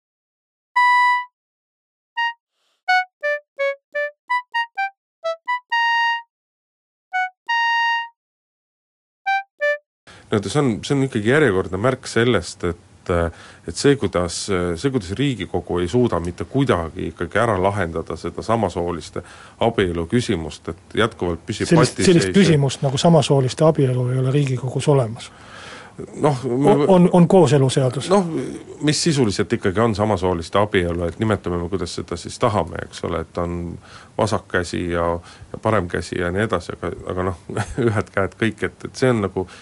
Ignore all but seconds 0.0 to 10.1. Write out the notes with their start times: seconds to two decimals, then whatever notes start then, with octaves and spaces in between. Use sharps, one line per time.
0.76 B5
2.17 A#5
2.88 F#5
3.24 D5
3.59 C#5
3.95 D5
4.30 B5
4.54 A#5
4.78 G5
5.24 E5
5.48 B5
5.72 A#5
7.14 F#5
7.49 A#5
9.27 G5
9.61 D5